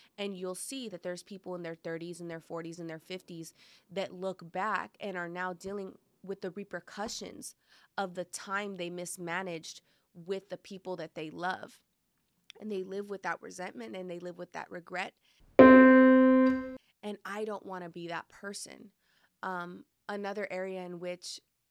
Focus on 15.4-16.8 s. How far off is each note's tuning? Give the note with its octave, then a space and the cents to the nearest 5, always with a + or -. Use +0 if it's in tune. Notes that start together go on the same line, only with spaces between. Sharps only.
C4 -15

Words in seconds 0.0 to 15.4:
And you'll see that there's people in their 30s and their 40s and their 50s that look back and are now dealing with the repercussions of the time they mismanaged with the people that they love. And they live with that resentment and they live with that regret